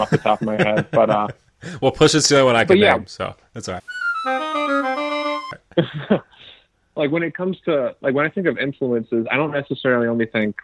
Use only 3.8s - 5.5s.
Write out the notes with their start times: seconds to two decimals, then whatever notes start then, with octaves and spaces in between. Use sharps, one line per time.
3.88 F#6
4.01 F6
4.14 E6
4.26 C4 D#6
4.39 D#4
4.55 D4
4.67 C#4
4.82 C4 C6
4.97 D4
5.10 D4
5.24 D4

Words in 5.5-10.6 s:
right. like when it comes to like when I think of influences, I don't necessarily only think